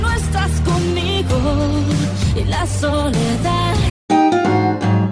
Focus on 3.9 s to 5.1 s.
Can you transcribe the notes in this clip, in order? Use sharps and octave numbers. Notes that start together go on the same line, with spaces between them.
D#4 G4 D#5 G5
F4
E2 G#2 D4 F#4 C5
F2 G#2 F#3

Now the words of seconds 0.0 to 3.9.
no estás conmigo. Y la soledad